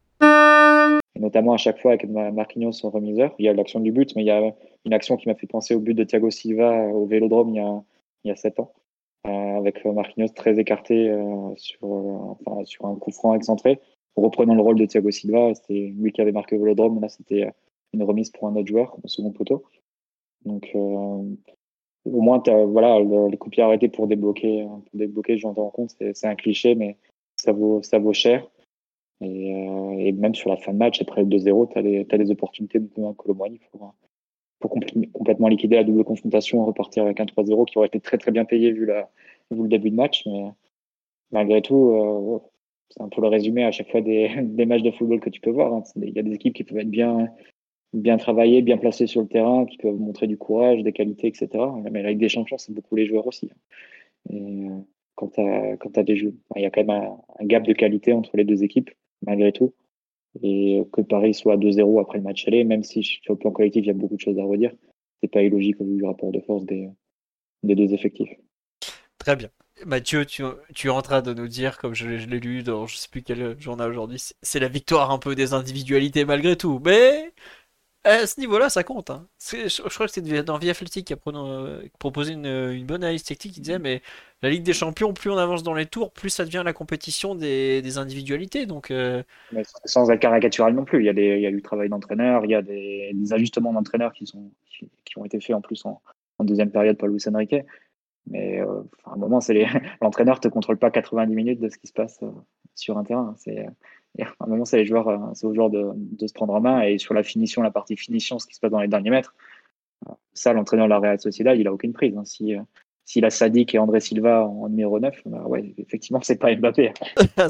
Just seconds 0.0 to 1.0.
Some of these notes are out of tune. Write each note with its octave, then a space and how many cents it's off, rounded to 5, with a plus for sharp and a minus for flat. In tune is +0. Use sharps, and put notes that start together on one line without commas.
D4 +35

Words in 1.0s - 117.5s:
notamment à chaque fois avec Ma- Marquinhos en remiseur. Il y a l'action du but, mais il y a une action qui m'a fait penser au but de Thiago Silva au Vélodrome il y a, il y a 7 ans, euh, avec Marquinhos très écarté euh, sur, euh, un coup franc excentré, reprenant le rôle de Thiago Silva. C'était lui qui avait marqué au Vélodrome, là c'était euh, une remise pour un autre joueur au second poteau. Donc euh, au moins, le- les coups arrêtés pour débloquer, pour débloquer rencontre, c'est c'est un cliché, mais ça vaut, ça vaut cher. Et, euh, et même sur la fin de match, après le 2-0, tu as des opportunités, à Colomboigny, pour, pour compl- complètement liquider la double confrontation et repartir avec un 3-0 qui aurait été très très bien payé vu, le début de match. Mais malgré tout, euh, c'est un peu le résumé à chaque fois des, matchs de football que tu peux voir. hein. Il y a des équipes qui peuvent être bien, bien travaillées, bien placées sur le terrain, qui peuvent montrer du courage, des qualités, etc. Mais la Ligue des Champions, c'est beaucoup les joueurs aussi. hein. Et euh, quand tu as, des jeux, il y a quand même un, un gap de qualité entre les deux équipes, malgré tout. Et que Paris soit à 2-0 après le match aller, même si sur le plan collectif, il y a beaucoup de choses à redire, c'est pas illogique au vu du rapport de force des, deux effectifs. Très bien. Mathieu, tu, tu es en train de nous dire, comme je, l'ai- lu dans je sais plus quel journal aujourd'hui, c'est la victoire un peu des individualités malgré tout. Mais à ce niveau-là, ça compte. hein. Je, je crois que c'était dans Via Athletic qui a euh, proposé une, une bonne analyse technique qui disait, mais la Ligue des Champions, plus on avance dans les tours, plus ça devient la compétition des, des individualités. Donc, euh, Mais sans être caricatural non plus. Il y a, des, il y a du travail d'entraîneur, il y a des, des ajustements d'entraîneur qui, sont, qui, qui ont été faits en plus en, en deuxième période par Luis Enrique. Mais euh, à un moment, les... l'entraîneur ne te contrôle pas 90 minutes de ce qui se passe euh, sur un terrain. C'est, à un moment, c'est les joueurs, euh, c'est aux joueurs de, de se prendre en main. Et sur la finition, la partie finition, ce qui se passe dans les derniers mètres, euh, ça, l'entraîneur de la Real Sociedad, il a aucune prise. hein. Si, euh, s'il a Sadik et André Silva en numéro 9, bah ouais, effectivement, c'est pas Mbappé.